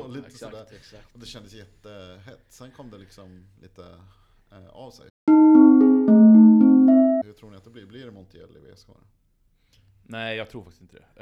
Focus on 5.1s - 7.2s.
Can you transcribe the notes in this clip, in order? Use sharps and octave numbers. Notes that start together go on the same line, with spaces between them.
D#4
C4
G#4
A3
D#4
C4
E5